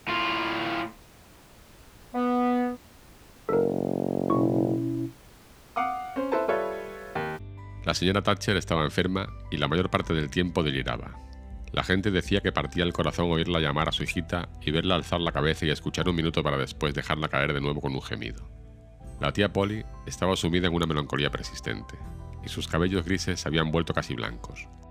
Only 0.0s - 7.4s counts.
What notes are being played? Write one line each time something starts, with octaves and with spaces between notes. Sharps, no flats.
A2 F4
B3
F#1 A4 A#4
B2 C#4 E4 C#6
F5 F#5 D6 D#6
C#4 C5
E4 A4 B4 C5 A5
G3 F4 A4 B4 C#5 E5
D#2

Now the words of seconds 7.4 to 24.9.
La señora Thatcher estaba enferma y la mayor parte del tiempo deliraba. La gente decía que partía el corazón oírla llamar a su hijita y verla alzar la cabeza y escuchar un minuto para después dejarla caer de nuevo con un gemido. La tía Polly estaba sumida en una melancolía persistente, y sus cabellos grises se habían vuelto casi blancos.